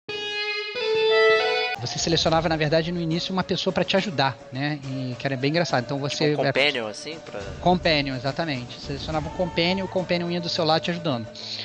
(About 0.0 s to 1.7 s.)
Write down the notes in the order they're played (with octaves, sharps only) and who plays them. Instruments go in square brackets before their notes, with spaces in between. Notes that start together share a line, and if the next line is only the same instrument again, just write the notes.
[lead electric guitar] G#4
B4
A4
A4
[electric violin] E5
[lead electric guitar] A4
[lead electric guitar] B4 [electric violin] F#5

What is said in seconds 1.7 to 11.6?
Você selecionava, na verdade, no início uma pessoa pra te ajudar, né? E que era bem engraçado. Então você. um companion, assim, pra... Companion, exatamente. Selecionava um Companion, o Companion ia do seu lado te ajudando.